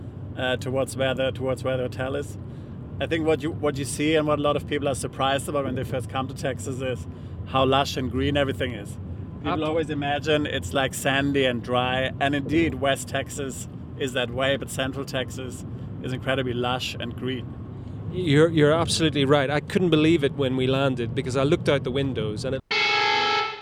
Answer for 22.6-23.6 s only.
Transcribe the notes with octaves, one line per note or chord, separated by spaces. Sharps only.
G#4 A4